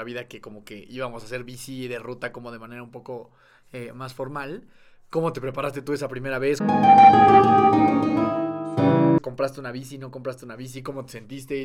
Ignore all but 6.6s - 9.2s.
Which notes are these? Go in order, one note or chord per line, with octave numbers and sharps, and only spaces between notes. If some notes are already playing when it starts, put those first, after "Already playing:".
Already playing: D#3 G#3 B3
G#5
G5
G5
G#4
G4
G#4
G4
D#4
C#4
D#4
E4
C#3 E3 G3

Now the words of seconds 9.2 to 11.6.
¿Compraste una bici? ¿No compraste una bici? ¿Cómo te sentiste?